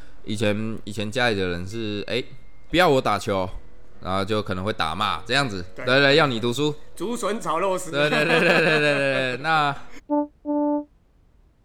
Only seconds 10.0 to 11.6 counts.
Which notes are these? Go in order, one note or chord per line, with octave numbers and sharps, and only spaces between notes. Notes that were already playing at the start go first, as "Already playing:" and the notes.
D4
D4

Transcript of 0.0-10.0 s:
以前以前家里的人是哎不要我打球。然后就可能会打骂这样子，对对，要你读书，竹笋炒肉丝，对对对对对对对。那